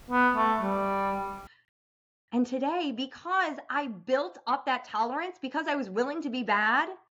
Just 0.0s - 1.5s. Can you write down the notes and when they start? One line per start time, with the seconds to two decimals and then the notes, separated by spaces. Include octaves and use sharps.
0.11 B3
0.36 A3
0.62 G3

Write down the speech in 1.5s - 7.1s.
and today, because I built up that tolerance, because I was willing to be bad,